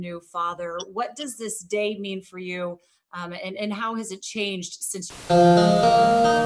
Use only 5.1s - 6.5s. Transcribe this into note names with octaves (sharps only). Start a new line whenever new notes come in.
F3
G#3
A#3
D#4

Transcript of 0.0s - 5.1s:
new father. What does this day mean for you? Um, and, and how has it changed since